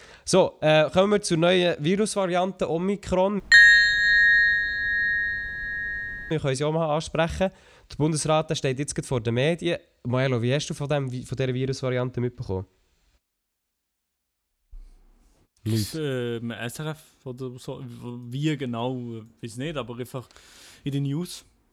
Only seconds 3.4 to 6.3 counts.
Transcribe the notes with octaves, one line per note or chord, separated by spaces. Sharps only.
G#6 A#6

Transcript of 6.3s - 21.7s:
Wir können sie auch mal ansprechen. Der Bundesrat der steht jetzt gerade vor den Medien. Maelo, wie hast du von, dem, von dieser Virusvariante mitbekommen? Nicht. ähm, SRF oder so. Wie genau, äh, weiß nicht, aber einfach in den News.